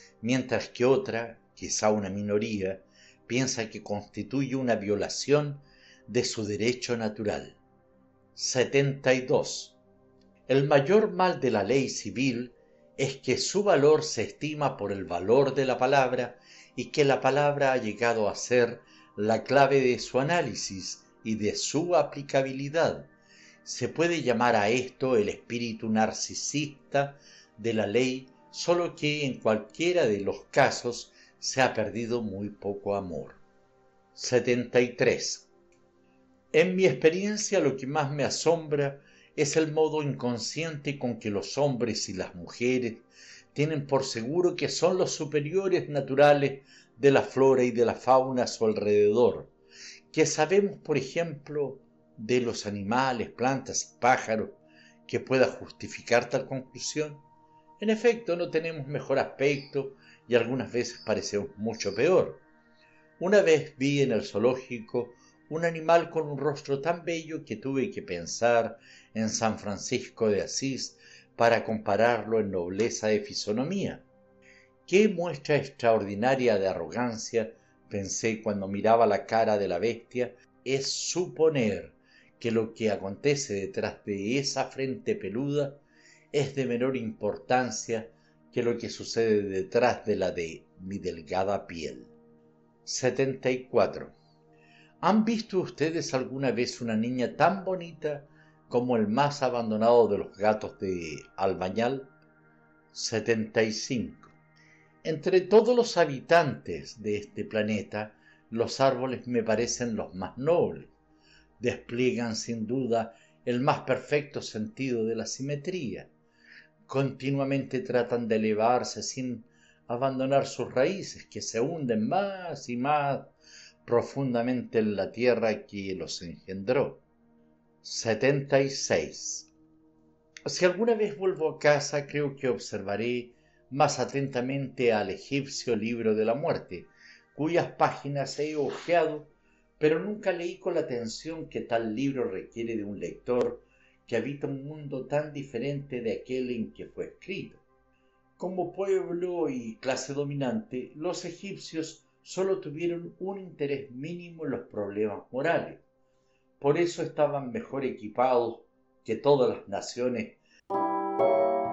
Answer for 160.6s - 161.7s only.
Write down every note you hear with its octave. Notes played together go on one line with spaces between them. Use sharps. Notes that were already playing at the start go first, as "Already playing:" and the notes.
G3 E4
A#3 G4 C#5 E5 C#6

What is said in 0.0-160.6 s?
mientras que otra, quizá una minoría, piensa que constituye una violación de su derecho natural. 72. El mayor mal de la ley civil es que su valor se estima por el valor de la palabra y que la palabra ha llegado a ser la clave de su análisis y de su aplicabilidad, se puede llamar a esto el espíritu narcisista de la ley, solo que en cualquiera de los casos se ha perdido muy poco amor. 73. En mi experiencia lo que más me asombra es el modo inconsciente con que los hombres y las mujeres tienen por seguro que son los superiores naturales de la flora y de la fauna a su alrededor, que sabemos, por ejemplo, de los animales, plantas y pájaros, que pueda justificar tal conclusión. En efecto, no tenemos mejor aspecto y algunas veces parecemos mucho peor. Una vez vi en el zoológico un animal con un rostro tan bello que tuve que pensar en San Francisco de Asís para compararlo en nobleza de fisonomía. Qué muestra extraordinaria de arrogancia, pensé cuando miraba la cara de la bestia, es suponer que lo que acontece detrás de esa frente peluda es de menor importancia que lo que sucede detrás de la de mi delgada piel. 74. ¿Han visto ustedes alguna vez una niña tan bonita como el más abandonado de los gatos de Albañal? 75. Entre todos los habitantes de este planeta, los árboles me parecen los más nobles. Despliegan sin duda el más perfecto sentido de la simetría. Continuamente tratan de elevarse sin abandonar sus raíces, que se hunden más y más profundamente en la tierra que los engendró. 76. Si alguna vez vuelvo a casa, creo que observaré más atentamente al egipcio libro de la muerte, cuyas páginas he hojeado, pero nunca leí con la atención que tal libro requiere de un lector que habita un mundo tan diferente de aquel en que fue escrito. Como pueblo y clase dominante, los egipcios solo tuvieron un interés mínimo en los problemas morales por eso estaban mejor equipados que todas las naciones